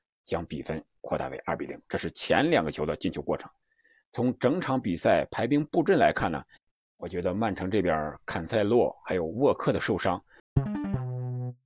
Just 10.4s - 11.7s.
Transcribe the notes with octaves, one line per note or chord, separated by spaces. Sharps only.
C3
G#3
D4
G3
B2